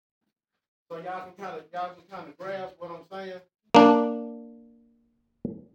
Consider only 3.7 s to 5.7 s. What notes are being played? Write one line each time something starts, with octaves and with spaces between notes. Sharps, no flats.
A#3 D4